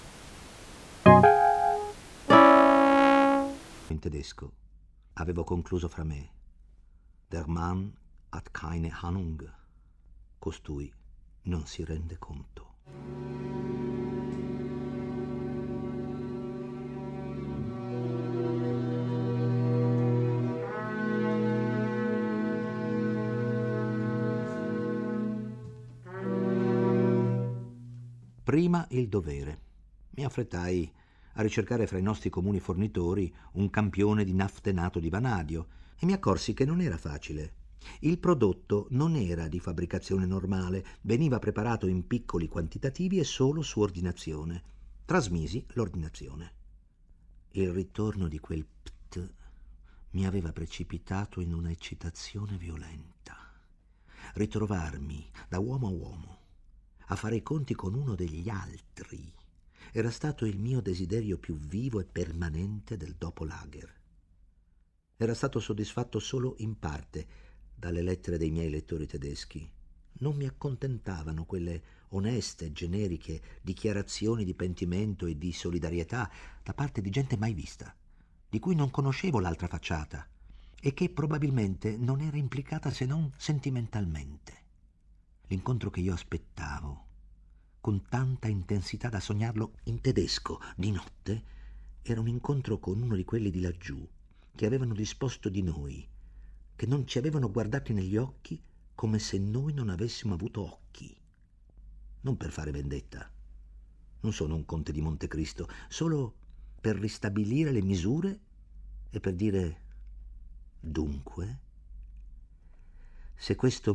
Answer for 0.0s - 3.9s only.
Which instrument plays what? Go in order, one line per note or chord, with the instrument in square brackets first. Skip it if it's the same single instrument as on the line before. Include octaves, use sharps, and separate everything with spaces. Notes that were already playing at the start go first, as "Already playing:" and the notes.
[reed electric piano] F#2 B2 F#3 [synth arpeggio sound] D#5 G#5 C6
[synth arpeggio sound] G#4 [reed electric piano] F5 G5 G#5
[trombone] C#4 [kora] E4 D5